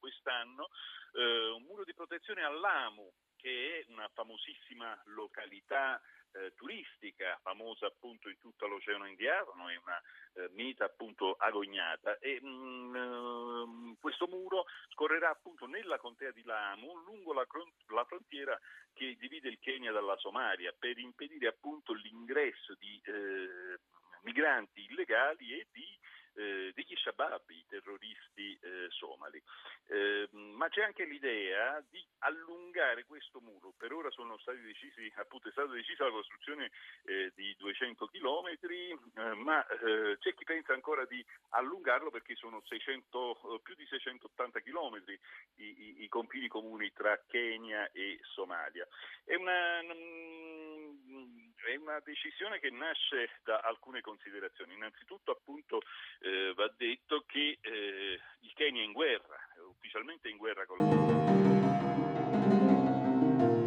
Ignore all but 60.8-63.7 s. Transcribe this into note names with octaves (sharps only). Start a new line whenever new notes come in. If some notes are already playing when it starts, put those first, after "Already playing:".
Already playing: D#2 D#3 G#3
D#2
D#2
C#2 G3
C#2
C#2
C#2
D#3
C2
C2 G#3
G3
C2 G#3
C4
C2 C#4
C2
C3
D#3
A#2 F4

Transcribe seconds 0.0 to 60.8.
quest'anno, eh, un muro di protezione all'Amu, che è una famosissima località eh, turistica famosa appunto in tutto l'Oceano Indiano, è una eh, meta appunto agognata. E mh, mm, eh, questo muro scorrerà appunto nella contea di Lamu lungo la, la, frontiera che divide il Kenya dalla Somalia per impedire appunto l'ingresso di eh, migranti illegali e di eh, degli Shabab, i terroristi eh, somali. Eh, ma c'è anche l'idea di allungare questo muro. Per ora decisi, appunto è stata decisa la costruzione eh, di 200 chilometri, eh, ma eh, c'è chi pensa ancora di allungarlo perché sono 600, più di 680 chilometri i, i, i, confini comuni tra Kenya e Somalia. È una, mm, è una decisione che nasce da alcune considerazioni. Innanzitutto appunto eh, va detto che eh, il Kenya è in guerra, è ufficialmente in guerra con